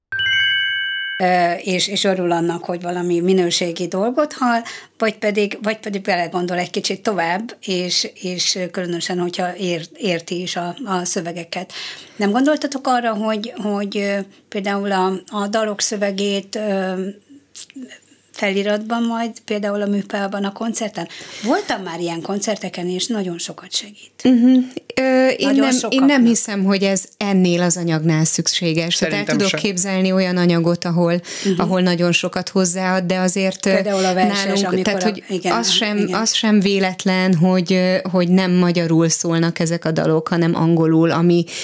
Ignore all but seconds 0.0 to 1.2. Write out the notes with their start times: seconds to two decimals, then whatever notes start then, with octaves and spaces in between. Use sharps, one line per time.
0.12 G6
0.19 F#7
0.26 C7
0.33 C#7
0.40 G#6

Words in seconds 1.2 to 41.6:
és, és örül annak, hogy valami minőségi dolgot hall, vagy pedig, vagy pedig belegondol egy kicsit tovább, és, és különösen, hogyha ért, érti is a, a szövegeket. Nem gondoltatok arra, hogy, hogy például a, a dalok szövegét feliratban majd, például a műpában a koncerten. Voltam már ilyen koncerteken, és nagyon sokat segít. Uh-huh. Ö, én, nem, én nem hiszem, hogy ez ennél az anyagnál szükséges. Tehát el tudok sem. képzelni olyan anyagot, ahol, uh-huh. ahol nagyon sokat hozzáad, de azért Például a verses, nálunk, tehát, hogy a, igen, az, sem, igen. az sem véletlen, hogy, hogy nem magyarul szólnak ezek a dalok, hanem angolul, ami